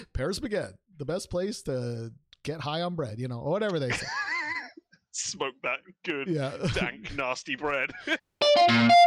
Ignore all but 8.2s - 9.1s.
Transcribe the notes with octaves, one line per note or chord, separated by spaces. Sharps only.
D5
F4
A#2
F5